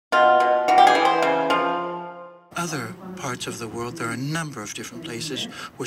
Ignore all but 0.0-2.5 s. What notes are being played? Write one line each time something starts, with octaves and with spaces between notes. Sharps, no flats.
B2 F4
B2
E3 F#4
G4
G#4
E3
C5
C#3
F3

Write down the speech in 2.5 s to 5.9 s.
other parts of the world, there are a number of different places where